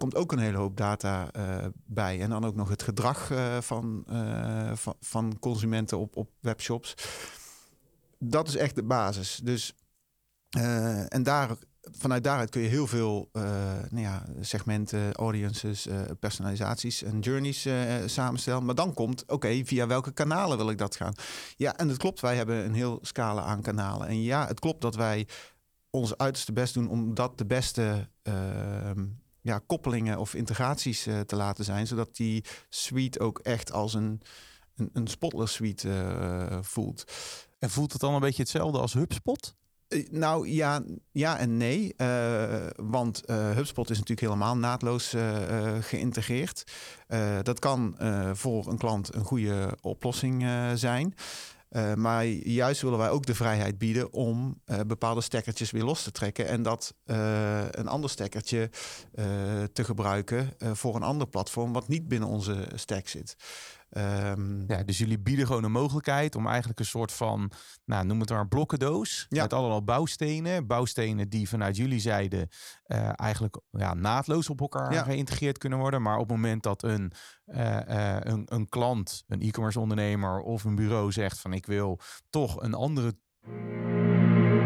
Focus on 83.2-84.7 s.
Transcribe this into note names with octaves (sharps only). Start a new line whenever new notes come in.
A#2 F3 G#3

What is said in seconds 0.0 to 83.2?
komt ook een hele hoop data uh, bij. En dan ook nog het gedrag van, uh, van, van, consumenten op, op webshops. Dat is echt de basis. Dus, en daar, vanuit daaruit kun je heel veel nou ja, segmenten, audiences, personalisaties en journeys samenstellen. Maar dan komt, oké, via welke kanalen wil ik dat gaan? Ja, en het klopt, wij hebben een heel scala aan kanalen. En ja, het klopt dat wij ons uiterste best doen om dat de beste ehm, ja, koppelingen of integraties uh, te laten zijn, zodat die suite ook echt als een, een, een Spotler suite uh, voelt. En voelt het dan een beetje hetzelfde als HubSpot? Uh, nou ja, ja en nee. want HubSpot is natuurlijk helemaal naadloos geïntegreerd. dat kan voor een klant een goede oplossing zijn. Uh, maar juist willen wij ook de vrijheid bieden om uh, bepaalde stekkertjes weer los te trekken en dat uh, een ander stekkertje te gebruiken voor een ander platform wat niet binnen onze stack zit. Um, ja, dus jullie bieden gewoon een mogelijkheid om eigenlijk een soort van, nou, noem het maar een blokkendoos. Ja. Met allemaal bouwstenen. Bouwstenen die vanuit jullie zijde uh, eigenlijk ja, naadloos op elkaar ja. geïntegreerd kunnen worden. Maar op het moment dat een, uh, uh, een, een klant, een e-commerce ondernemer of een bureau zegt van ik wil toch een andere